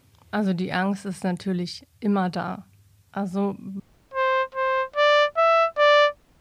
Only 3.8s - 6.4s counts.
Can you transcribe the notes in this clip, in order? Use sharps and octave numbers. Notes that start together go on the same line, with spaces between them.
C5
C5
D5
E5
D5